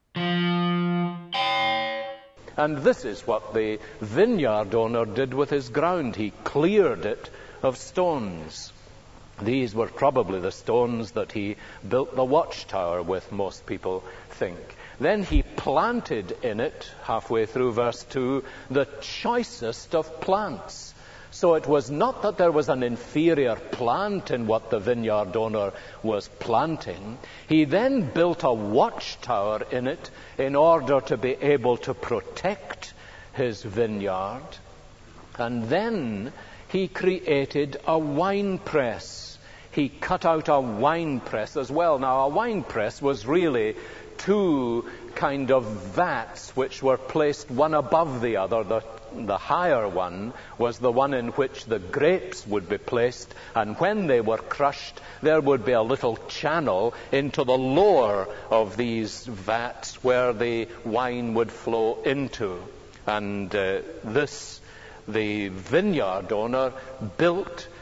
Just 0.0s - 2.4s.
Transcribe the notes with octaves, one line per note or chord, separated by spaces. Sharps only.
F3
C#5 G5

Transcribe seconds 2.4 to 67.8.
And this is what the vineyard owner did with his ground. He cleared it of stones. These were probably the stones that he built the watchtower with, most people think. Then he planted in it, halfway through verse 2, the choicest of plants. So it was not that there was an inferior plant in what the vineyard owner was planting. He then built a watchtower in it in order to be able to protect his vineyard. And then he created a wine press he cut out a wine press as well. Now, a wine press was really two kind of vats which were placed one above the other. The, the higher one was the one in which the grapes would be placed, and when they were crushed, there would be a little channel into the lower of these vats where the wine would flow into. And uh, this, the vineyard owner built